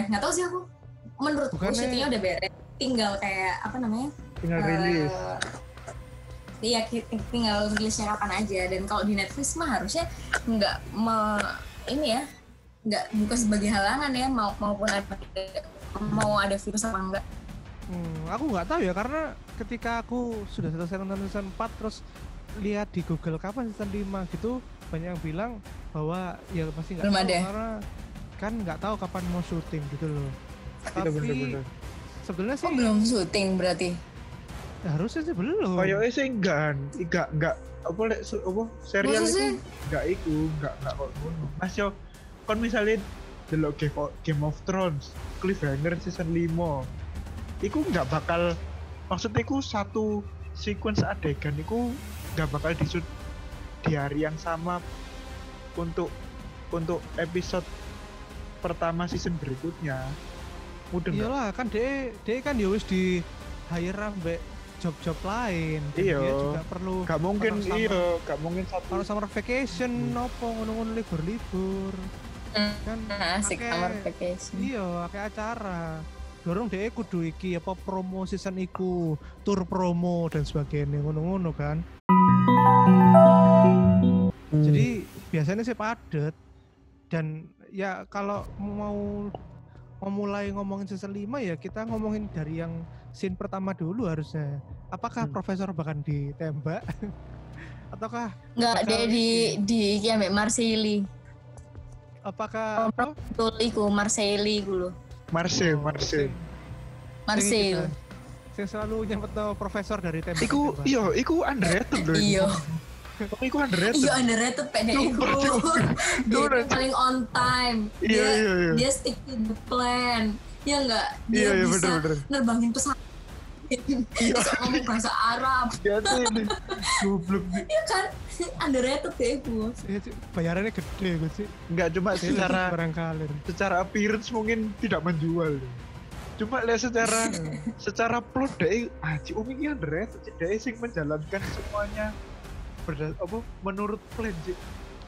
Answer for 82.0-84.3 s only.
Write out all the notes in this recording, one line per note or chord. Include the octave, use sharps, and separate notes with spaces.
F#3 B5 D#6
B2
B3 B5
A5
B2 G5 B5
F#3 G5
A5
B2
E5 G5
B3
B2
F#3
G2
B3